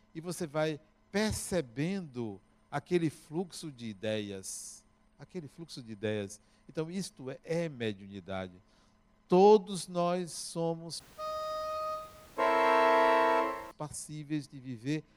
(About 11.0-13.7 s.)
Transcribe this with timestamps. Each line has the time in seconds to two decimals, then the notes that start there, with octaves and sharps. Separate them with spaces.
11.19 D#5
12.38 C4 E4 A4 A#4 C5 C#5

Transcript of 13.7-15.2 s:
passíveis de viver